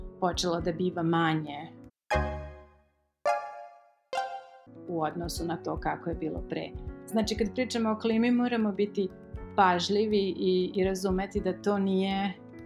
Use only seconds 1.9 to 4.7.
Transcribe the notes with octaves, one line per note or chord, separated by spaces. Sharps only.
D2 F#4 C5 D#5 G#5 G#6
D5 F5 G#5
C5 F5 G5